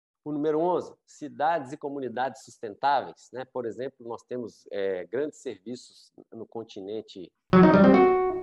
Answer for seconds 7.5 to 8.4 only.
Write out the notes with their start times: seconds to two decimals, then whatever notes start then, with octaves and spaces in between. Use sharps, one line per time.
7.53 F#3
7.63 D#4
7.74 G3
7.84 C4
7.94 F#4